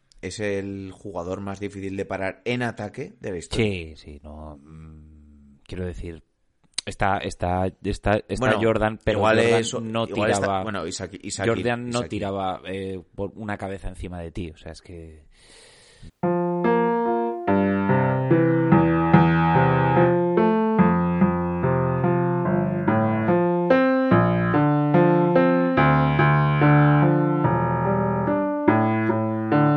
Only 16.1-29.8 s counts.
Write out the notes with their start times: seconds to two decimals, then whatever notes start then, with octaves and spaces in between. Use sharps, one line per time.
16.23 F3
16.64 A#3
17.05 F4
17.47 G2
17.89 C3
18.31 E3
18.72 E2
19.14 E2
19.55 C3
19.96 F3
20.37 A3
20.79 F2
21.21 F2
21.63 C3
22.04 F3
22.45 G1
22.87 A2
23.28 F3
23.70 C4
24.11 A#1
24.54 D3
24.94 F3
25.35 C4
25.77 D2
26.19 D2
26.61 D3
27.02 F3
27.44 E1
27.85 G3
28.27 D4
28.68 A2
29.09 A2
29.52 D3